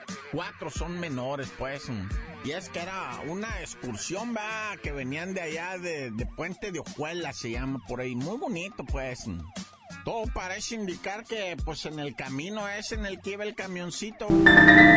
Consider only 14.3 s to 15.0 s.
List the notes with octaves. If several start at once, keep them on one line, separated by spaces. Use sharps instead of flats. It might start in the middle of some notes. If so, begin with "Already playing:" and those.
Already playing: E3 G3
A6
A6
A#6
B6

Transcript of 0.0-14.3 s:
cuatro son menores, pues. Y es que era una excursión, va, que venían de allá de, de Puente de Ojuela, se llama por ahí. Muy bonito, pues. Todo parece indicar que pues en el camino ese en el que iba el camioncito,